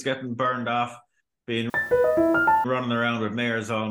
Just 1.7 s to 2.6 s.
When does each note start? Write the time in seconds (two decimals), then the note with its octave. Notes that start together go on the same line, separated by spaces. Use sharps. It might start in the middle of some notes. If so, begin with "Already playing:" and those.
1.74 A6
1.91 B4
2.04 D#5
2.17 E4
2.34 F6
2.47 A5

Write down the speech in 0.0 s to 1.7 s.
getting burned off, being